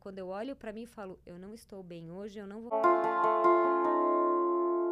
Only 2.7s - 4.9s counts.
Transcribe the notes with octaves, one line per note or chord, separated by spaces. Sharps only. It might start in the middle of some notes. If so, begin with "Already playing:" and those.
Already playing: A3 C#4
F4
A3
A3
F4
C#4
D#4